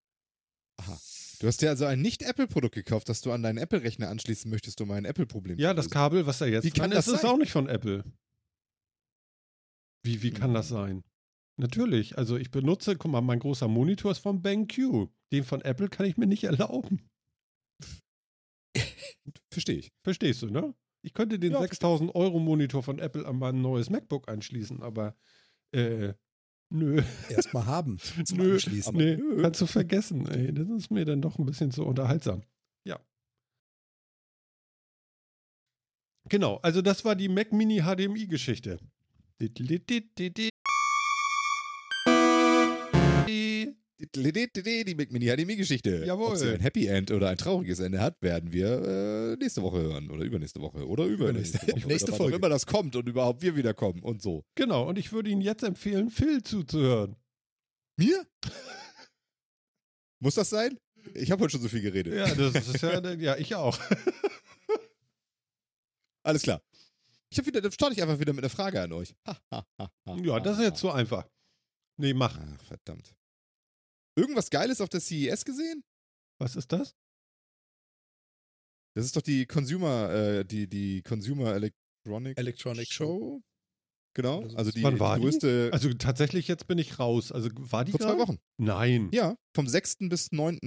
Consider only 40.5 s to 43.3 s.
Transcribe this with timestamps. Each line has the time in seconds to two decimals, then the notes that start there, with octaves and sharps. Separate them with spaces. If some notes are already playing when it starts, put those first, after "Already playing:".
40.66 C#6 D6
41.91 G6
42.07 B3 E4 D6
42.93 D2 C#3 F3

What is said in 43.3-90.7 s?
Die Mac Mini HDMI-Geschichte. Jawohl. Ob sie ein Happy End oder ein trauriges Ende hat, werden wir äh, nächste Woche hören. Oder übernächste Woche. Oder übernächste Woche. Nächste wann Folge. auch immer das kommt und überhaupt wir wiederkommen und so. Genau, und ich würde Ihnen jetzt empfehlen, Phil zuzuhören. Mir? Muss das sein? Ich habe heute schon so viel geredet. Ja, das ist ja, ja, ich auch. Alles klar. Ich habe wieder, dann starte ich einfach wieder mit einer Frage an euch. Ja, das ist jetzt so einfach. Nee, mach. Ach, verdammt. Irgendwas Geiles auf der CES gesehen? Was ist das? Das ist doch die Consumer, äh, die, die Consumer Electronic, Electronic Show. Genau. Oder so. Also die Wann war die? größte. Also tatsächlich, jetzt bin ich raus. Also war die vor zwei? Wochen. Nein. Ja, vom 6. bis 9.